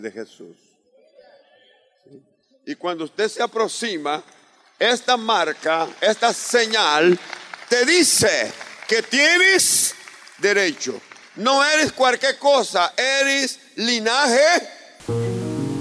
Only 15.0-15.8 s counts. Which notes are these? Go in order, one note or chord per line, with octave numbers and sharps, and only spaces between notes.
A#2 A#3
F#3
D#4
C#3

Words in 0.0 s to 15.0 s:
de Jesús. Y cuando usted se aproxima, esta marca, esta señal, te dice que tienes derecho. No eres cualquier cosa, eres linaje